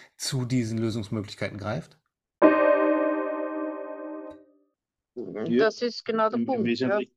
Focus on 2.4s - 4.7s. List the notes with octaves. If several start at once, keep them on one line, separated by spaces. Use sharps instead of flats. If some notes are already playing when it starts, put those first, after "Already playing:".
D4 D#4 G4 C5 D5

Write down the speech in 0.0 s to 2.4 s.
zu diesen Lösungsmöglichkeiten greift?